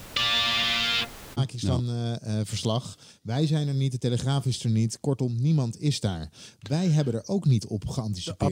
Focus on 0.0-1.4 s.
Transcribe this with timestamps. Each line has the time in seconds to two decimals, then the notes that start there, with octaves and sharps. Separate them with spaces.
0.17 A#3 D5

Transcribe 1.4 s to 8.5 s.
Pakistan eh, eh, verslag. Wij zijn er niet, de Telegraaf is er niet. Kortom, niemand is daar. Wij hebben er ook niet op geanticipeerd.